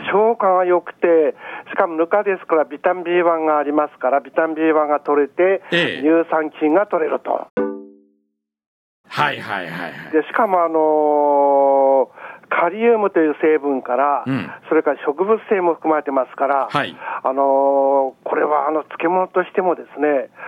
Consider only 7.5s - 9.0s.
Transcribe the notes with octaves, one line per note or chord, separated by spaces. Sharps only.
A3 D4 G4 B4